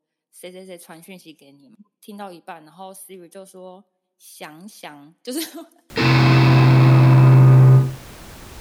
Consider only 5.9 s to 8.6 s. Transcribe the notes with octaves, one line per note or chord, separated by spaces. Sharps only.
C3 B3 E4 A#4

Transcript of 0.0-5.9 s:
谁谁谁传讯息给你。听到一半，然后 Siri 就说。翔翔 就是